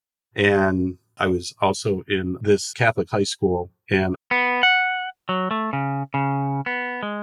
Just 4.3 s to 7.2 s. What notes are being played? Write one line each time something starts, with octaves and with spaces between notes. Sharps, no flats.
B3
F#5
F#3
A3
C#3
C#3
B3
G#3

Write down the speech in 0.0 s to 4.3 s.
And I was also in this Catholic high school and